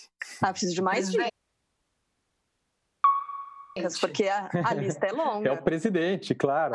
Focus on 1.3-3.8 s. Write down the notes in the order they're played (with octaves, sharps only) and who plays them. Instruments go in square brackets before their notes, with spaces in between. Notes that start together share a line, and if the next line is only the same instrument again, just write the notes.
[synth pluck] C#6